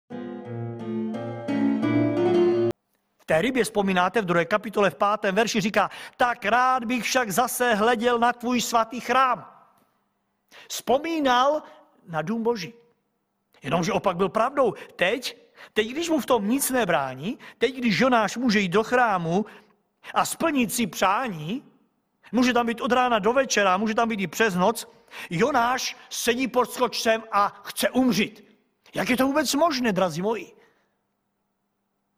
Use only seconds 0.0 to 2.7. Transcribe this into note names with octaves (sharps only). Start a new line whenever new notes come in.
F3 G#3 B3
A#2
F3 A3
A#2 C4
F3 A3 C#4 D#4
A#2 D4 E4
F#3 A3 F4
F#4
D#4 F4
A#2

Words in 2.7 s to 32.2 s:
Té rybě vzpomínáte v druhé kapitole v pátém verši říká, tak rád bych však zase hleděl na tvůj svatý chrám. Vzpomínal na dům boží. Jenomže opak byl pravdou. Teď, teď, když mu v tom nic nebrání, teď, když Jonáš může jít do chrámu a splnit si přání, může tam být od rána do večera, může tam být i přes noc, Jonáš sedí pod skočcem a chce umřít. Jak je to vůbec možné, drazí moji?